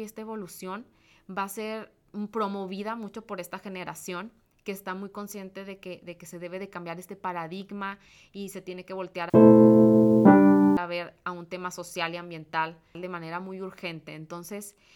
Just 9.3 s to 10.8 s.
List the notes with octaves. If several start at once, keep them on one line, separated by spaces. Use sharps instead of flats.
B2 A3 E4 A4 C5
G3 D4 G4